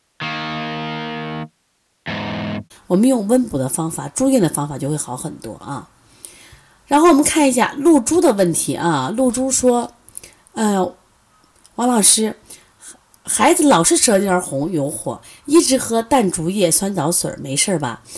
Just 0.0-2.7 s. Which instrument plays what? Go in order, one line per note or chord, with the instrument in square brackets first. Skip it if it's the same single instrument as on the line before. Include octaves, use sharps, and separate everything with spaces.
[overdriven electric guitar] D#3 A#3
E2 G#2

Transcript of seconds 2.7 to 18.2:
我们用温补的方法，助孕的方法就会好很多啊。然后我们看一下露珠的问题啊，露珠说：“呃，王老师，孩子老是舌尖红有火，一直喝淡竹叶酸枣水，没事吧？